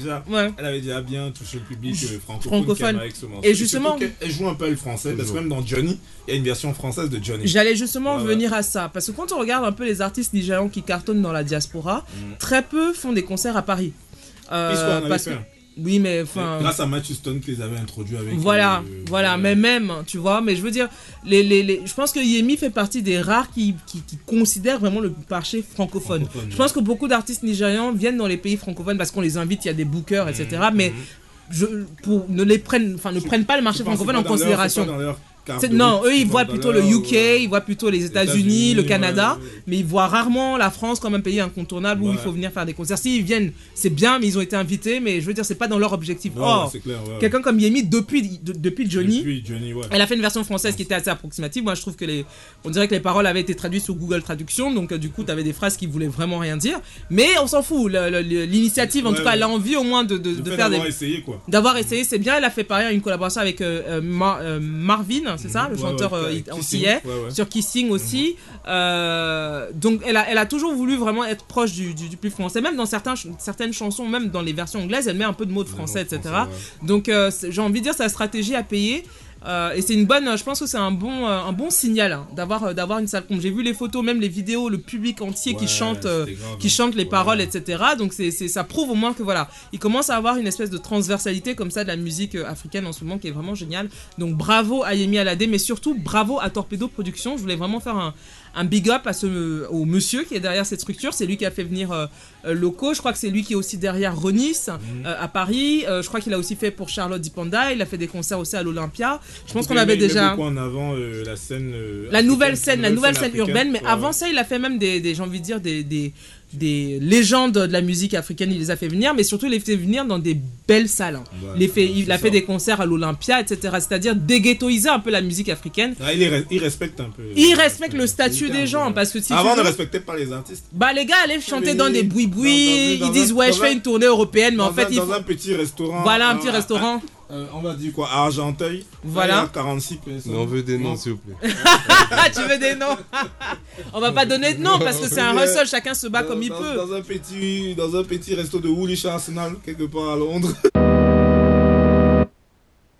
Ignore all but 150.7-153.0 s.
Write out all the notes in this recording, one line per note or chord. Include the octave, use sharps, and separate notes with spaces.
D#2 G3 B3 D#5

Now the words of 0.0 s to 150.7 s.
déjà- Ouais. Elle avait déjà bien touché le public euh, francophone. Francophone. qu'elle a avec ce morceau. Et justement- Elle joue un peu le français, parce que même dans Johnny, il y a une version française de Johnny. J'allais justement venir à ça. Parce que quand on regarde un peu les artistes nigérians qui cartonnent dans la diaspora, Mm. très peu font des concerts à Paris. Euh, parce fait que- un. Oui, mais enfin. Grâce à Matthew Stone qui les avait introduits avec. Voilà, euh, voilà, euh, mais même, tu vois, mais je veux dire, les, les, les- je pense que Yemi fait partie des rares qui, qui, qui considèrent vraiment le marché francophone. francophone, Je pense que beaucoup d'artistes nigérians viennent dans les pays francophones parce qu'on les invite, il y a des bookers, etc. Mais mhm. je, pour, ne les prennent, enfin, ne prennent pas le marché francophone en considération. leur Non, eux ils voient plutôt le UK, euh, ils voient plutôt les États-Unis, le Canada, ouais. mais ils voient rarement la France comme un pays incontournable où il faut venir faire des concerts. S'ils viennent, c'est bien, mais ils ont été invités, mais je veux dire, c'est pas dans leur objectif. Non, Or, ouais. quelqu'un comme Yemi, depuis, de- depuis Johnny, Depuis Johnny, ouais. elle a fait une version française qui était assez approximative. Moi, je trouve que les, on dirait que les paroles avaient été traduites sur Google Traduction, donc euh, du coup, t'avais des phrases qui voulaient vraiment rien dire. Mais on s'en fout. L'initiative, en tout cas, elle a envie au moins de, de, faire des, d'avoir essayé, quoi. d'avoir essayé, c'est bien. Elle a fait pareil une collaboration avec Mar- euh, Marvin, c'est ça, le chanteur ouais, euh, antillais, sur Kissing aussi. Euh, donc, elle a, elle a toujours voulu vraiment être proche du, du, plus français, même dans certains, certaines chansons, même dans les versions anglaises, elle met un peu de mots de français, etc. Donc euh, j'ai envie de dire sa stratégie à payer. Euh, et c'est une bonne, je pense que c'est un bon, euh, un bon signal hein, d'avoir, euh, d'avoir une salle comme j'ai vu les photos, même les vidéos, le public entier qui chante, euh, qui hein. chante les Ouais. paroles, etc. Donc c'est, c'est, ça prouve au moins que voilà, il commence à avoir une espèce de transversalité comme ça de la musique africaine en ce moment qui est vraiment génial. Donc bravo à Yemi Alade, mais surtout bravo à Torpedo Productions. Je voulais vraiment faire un, un big up à ce, au monsieur qui est derrière cette structure. C'est lui qui a fait venir euh, euh, Loco. Je crois que c'est lui qui est aussi derrière Ronis Mhm. euh, à Paris. Euh, je crois qu'il a aussi fait pour Charlotte Dipanda. Il a fait des concerts aussi à l'Olympia. Je pense qu'on avait déjà en avant euh, la scène. euh, la nouvelle scène, la nouvelle scène urbaine. Mais Ouais, avant ça, il a fait même des, des j'ai envie de dire des, des des légendes de la musique africaine, il les a fait venir, mais surtout il les fait venir dans des belles salles. hein. Il, les fait, ouais, il c'est a fait des concerts à l'Olympia, etc. C'est-à-dire déghettoiser un peu la musique africaine. Ah, il, est re- il respecte un peu. Il respecte le statut des gens, peu- parce que si Avant, on ne respectait pas les artistes. Bah les gars allaient chanter dans des boui-boui, ils disent un- ouais je fais un- une tournée européenne, mais en fait un- il dans un petit restaurant. Voilà un petit restaurant. Euh, on va dire quoi Argenteuil? Voilà. Là, il y a 46 personnes. Mais on veut des noms, s'il vous plaît. Ah, tu veux des noms? On va pas donner de noms parce que c'est un hustle, chacun se bat Dans- comme il dans- peut. Dans un petit, dans un petit resto de Woolwich Arsenal, quelque part à Londres.